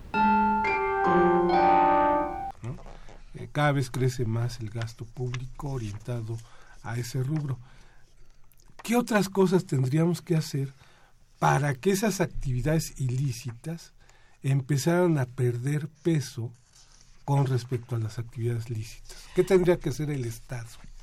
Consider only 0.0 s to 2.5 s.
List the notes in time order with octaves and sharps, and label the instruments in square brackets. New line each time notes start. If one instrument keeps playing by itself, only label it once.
[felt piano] G#3 [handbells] A5 F6
[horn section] G4 [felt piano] C7 D7
[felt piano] F3 F#3 C6
[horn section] D4 D#4 [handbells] F#5 G5